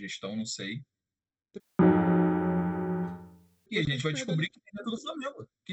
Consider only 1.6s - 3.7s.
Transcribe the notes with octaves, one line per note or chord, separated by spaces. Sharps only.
F2 G#2 F#3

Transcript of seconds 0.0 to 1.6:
gestão, não sei. E